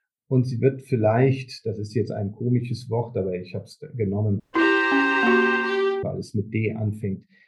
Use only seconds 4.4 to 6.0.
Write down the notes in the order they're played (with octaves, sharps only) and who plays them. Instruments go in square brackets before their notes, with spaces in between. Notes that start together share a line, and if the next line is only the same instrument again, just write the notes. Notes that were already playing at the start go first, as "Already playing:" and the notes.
[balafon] E4 [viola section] G4 A#5 [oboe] C5
[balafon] C#4
A#3 F#4
[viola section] G4